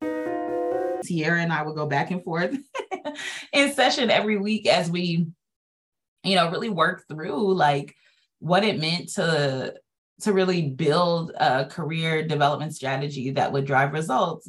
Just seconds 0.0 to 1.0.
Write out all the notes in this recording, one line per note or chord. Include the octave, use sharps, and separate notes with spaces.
D#4 B4
F4
F4 B4
F#4 C5